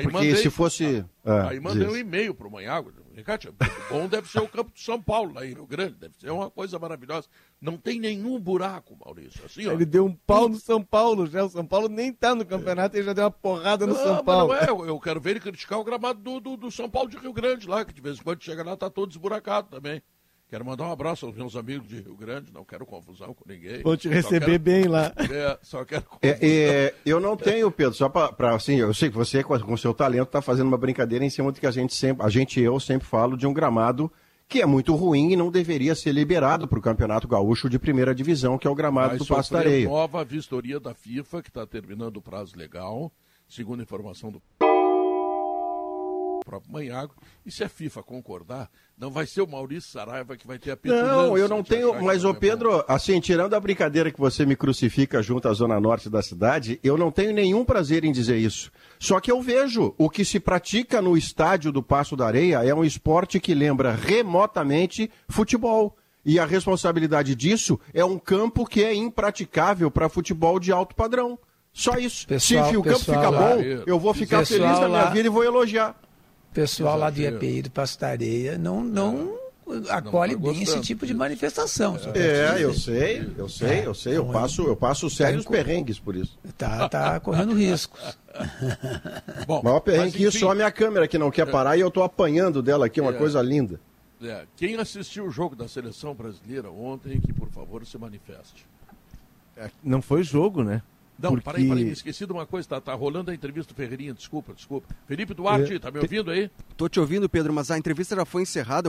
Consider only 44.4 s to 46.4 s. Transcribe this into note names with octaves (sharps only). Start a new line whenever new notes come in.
D#4 F#4 D#5 F5 G5 B5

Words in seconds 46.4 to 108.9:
próprio Manhago. E se a FIFA concordar, não vai ser o Maurício Saraiva que vai ter a Não, eu não tenho, mas ô é Pedro, assim, tirando a brincadeira que você me crucifica junto à zona norte da cidade, eu não tenho nenhum prazer em dizer isso. Só que eu vejo o que se pratica no estádio do Passo da Areia é um esporte que lembra remotamente futebol. E a responsabilidade disso é um campo que é impraticável para futebol de alto padrão. Só isso. Pessoal- Se o campo pessoal fica lá- bom, eu vou ficar feliz na minha lá- vida e vou elogiar. O pessoal lá do. IAPI do Pastareia não, não acolhe tá bem esse tipo de manifestação. É, pra eu sei, eu sei, eu sei. Eu Então, passo, eu passo sérios perrengues por isso. Tá, tá correndo riscos. Bom, Maior perrengue mas, que isso, só a minha câmera que não quer parar e eu tô apanhando dela aqui, uma É. coisa linda. é, quem assistiu o jogo da seleção brasileira ontem, que por favor se manifeste. Não foi jogo, né? Não, Porque- peraí, peraí, esqueci de uma coisa, tá, tá rolando a entrevista do Ferreirinha, desculpa, desculpa. Felipe Duarte, É. tá me ouvindo aí? Tô te ouvindo, Pedro, mas a entrevista já foi encerrada.